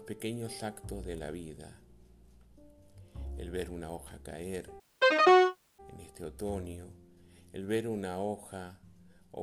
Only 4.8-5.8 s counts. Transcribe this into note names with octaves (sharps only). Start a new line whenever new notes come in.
C5
D#4
D#5
F#4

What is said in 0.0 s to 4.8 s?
pequeños actos de la vida el ver una hoja caer